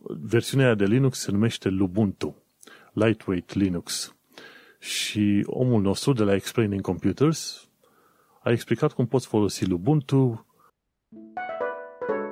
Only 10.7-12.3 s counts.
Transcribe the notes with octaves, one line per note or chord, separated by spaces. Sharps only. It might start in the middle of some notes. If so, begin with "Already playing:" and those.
A3 E4
F#5
E5
B4 D5
B4
G#3 D4 F#4 A4 C#5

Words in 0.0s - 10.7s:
versiunea de Linux se numește Lubuntu. Lightweight Linux. Și omul nostru de la Explaining Computers a explicat cum poți folosi Ubuntu